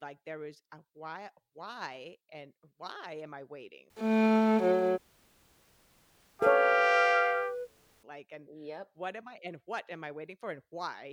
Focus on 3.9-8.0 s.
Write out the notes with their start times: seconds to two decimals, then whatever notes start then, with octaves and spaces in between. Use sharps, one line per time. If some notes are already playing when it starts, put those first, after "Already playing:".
4.01 A3
4.63 F#3
6.42 G4 A4 B4 C#5 F5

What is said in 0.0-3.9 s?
Like there is a why, why, and why am I waiting?